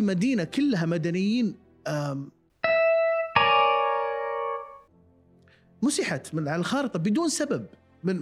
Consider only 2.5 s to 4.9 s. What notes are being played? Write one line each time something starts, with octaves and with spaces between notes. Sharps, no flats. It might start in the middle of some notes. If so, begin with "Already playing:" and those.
E5
A#4 C#5 D5 G#5 A#5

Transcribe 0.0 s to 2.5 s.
مدينة كلها مدنيين